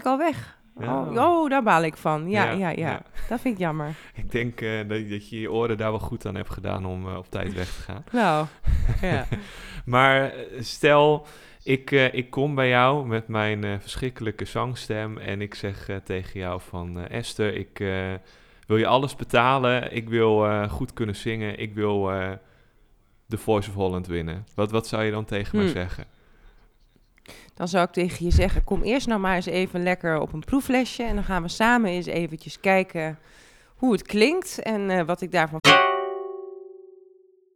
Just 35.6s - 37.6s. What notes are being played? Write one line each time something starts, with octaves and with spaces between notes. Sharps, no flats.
F#4 G4 C5 C#5 D#5 E5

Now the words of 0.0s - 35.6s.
al weg. Ja. Oh, oh, daar baal ik van. Ja, ja, ja. ja. Dat vind ik jammer. ik denk uh, dat, dat, je je oren daar wel goed aan hebt gedaan om uh, op tijd weg te gaan. Nou, ja. maar stel, ik, uh, ik kom bij jou met mijn uh, verschrikkelijke zangstem en ik zeg uh, tegen jou van Esther, ik wil je alles betalen, ik wil goed kunnen zingen, ik wil de Voice of Holland winnen. Wat, wat zou je dan tegen hmm. mij zeggen? Dan zou ik tegen je zeggen, kom eerst nou maar eens even lekker op een proeflesje en dan gaan we samen eens eventjes kijken hoe het klinkt en wat ik daarvan